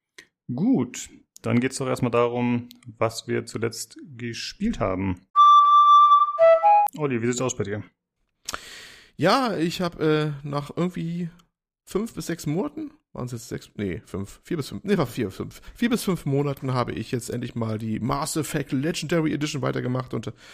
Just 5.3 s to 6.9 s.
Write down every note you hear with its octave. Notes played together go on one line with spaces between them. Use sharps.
D6
D6
E5
G#5